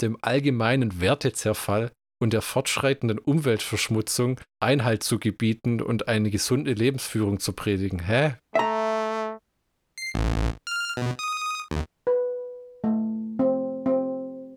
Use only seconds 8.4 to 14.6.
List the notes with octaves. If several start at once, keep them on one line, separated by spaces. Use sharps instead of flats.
A3 E5 A#5
C7
A1
F6
B2
D#6
D#2
B4
A3
C4
C4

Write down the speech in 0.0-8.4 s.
dem allgemeinen Wertezerfall und der fortschreitenden Umweltverschmutzung Einhalt zu gebieten und eine gesunde Lebensführung zu predigen. Hä?